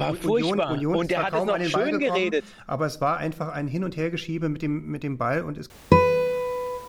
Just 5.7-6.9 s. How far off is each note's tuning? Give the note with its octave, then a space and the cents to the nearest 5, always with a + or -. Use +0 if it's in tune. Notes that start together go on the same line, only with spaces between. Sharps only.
B4 +10